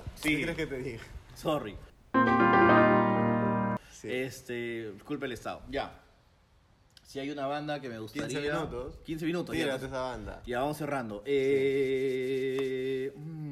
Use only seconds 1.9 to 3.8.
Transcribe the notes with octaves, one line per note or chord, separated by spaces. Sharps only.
A#2 C4
G4
G3 F4
G4
F4
A#2 D#4
F4
G3
A#2
G3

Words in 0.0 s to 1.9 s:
Sí. ¿Qué quieres que te diga? Sorry.